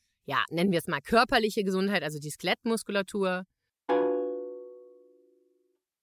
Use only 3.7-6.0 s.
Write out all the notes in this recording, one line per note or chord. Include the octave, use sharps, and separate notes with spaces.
D4 F4 F#4 B4 F5 G#5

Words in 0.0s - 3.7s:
ja, nennen wir es mal körperliche Gesundheit, also die Skelettmuskulatur.